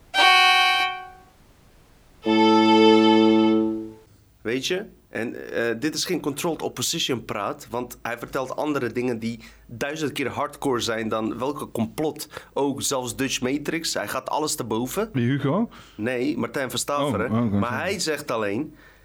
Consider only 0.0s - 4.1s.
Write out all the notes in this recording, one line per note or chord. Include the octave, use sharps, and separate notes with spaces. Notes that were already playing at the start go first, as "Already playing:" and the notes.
F#4 G5
A2 A4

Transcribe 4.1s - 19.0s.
weet je, en eh, dit is geen controlled opposition praat, want hij vertelt andere dingen die duizend keer hardcore zijn dan welke complot. Ook zelfs Dutch Matrix, hij gaat alles te boven. Wie Hugo? Nee, Martijn Verstaveren. Oh, oh, oké. maar hij zegt alleen,